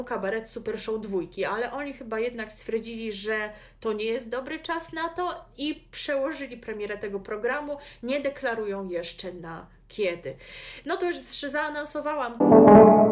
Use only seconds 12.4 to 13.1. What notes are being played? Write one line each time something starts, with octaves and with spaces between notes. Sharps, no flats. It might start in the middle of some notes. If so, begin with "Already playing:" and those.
Already playing: G#2 E3 G3 B3 D4
A3
G#3
A3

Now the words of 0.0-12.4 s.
Kabaret Super Show dwójki, ale oni chyba jednak stwierdzili, że to nie jest dobry czas na to i przełożyli premierę tego programu, nie deklarują jeszcze na kiedy. No to już zaanonsowałam